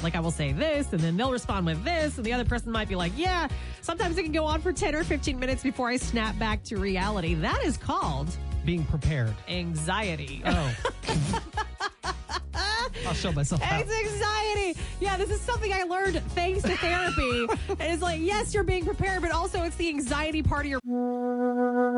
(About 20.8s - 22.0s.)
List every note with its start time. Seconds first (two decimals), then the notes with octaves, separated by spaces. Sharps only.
20.85 B3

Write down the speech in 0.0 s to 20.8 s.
Like I will say this, and then they'll respond with this, and the other person might be like, yeah. Sometimes it can go on for 10 or 15 minutes before I snap back to reality. That is called Being prepared. anxiety. Oh. I'll show myself. It's anxiety. Yeah, this is something I learned thanks to therapy. and it's like, yes, you're being prepared, but also it's the anxiety part of your